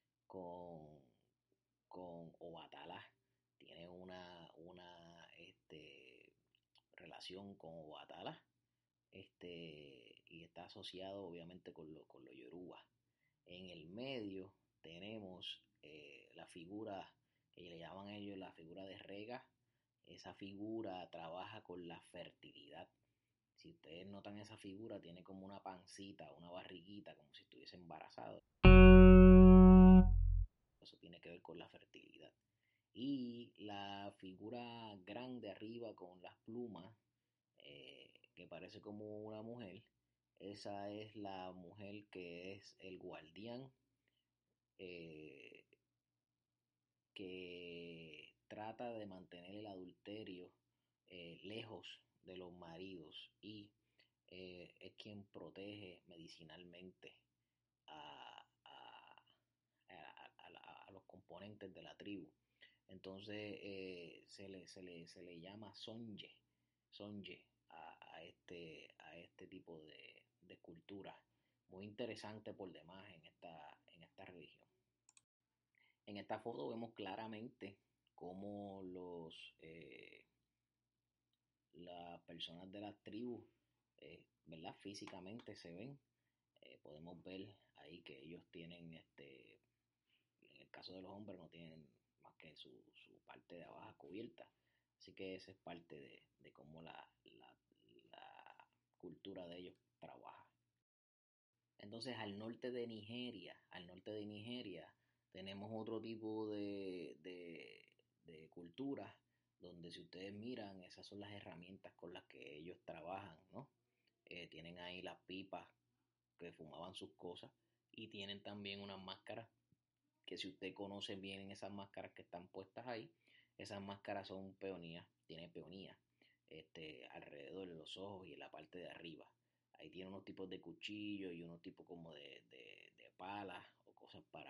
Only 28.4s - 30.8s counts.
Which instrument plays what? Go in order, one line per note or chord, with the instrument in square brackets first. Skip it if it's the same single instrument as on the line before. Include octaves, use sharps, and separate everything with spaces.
[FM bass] F1 [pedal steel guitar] F#3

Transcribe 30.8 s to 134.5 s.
Eso tiene que ver con la fertilidad. Y la figura grande arriba con las plumas, eh, que parece como una mujer, esa es la mujer que es el guardián eh, que trata de mantener el adulterio eh, lejos de los maridos y eh, es quien protege medicinalmente a, a, los componentes de la tribu. Entonces se, le, se, le, se, le, llama sonje, sonje a, este, a este tipo de, de cultura muy interesante por demás en esta, en esta religión. En esta foto vemos claramente cómo los eh, las personas de las tribus, eh, ¿verdad? Físicamente se ven. Eh, podemos ver ahí que ellos tienen, este, en el caso de los hombres, no tienen más que su, su parte de abajo cubierta. Así que esa es parte de, de cómo la, la, la cultura de ellos trabaja. Entonces al norte de Nigeria, al norte de Nigeria, tenemos otro tipo de, de, cultura donde si ustedes miran, esas son las herramientas con las que ellos trabajan, ¿no? Eh, tienen ahí las pipas que fumaban sus cosas y tienen también unas máscaras que si usted conoce bien esas máscaras que están puestas ahí, esas máscaras son peonías, tiene peonías este, alrededor de los ojos y en la parte de arriba. Ahí tiene unos tipos de cuchillos y unos tipos como de, de, palas cosas para,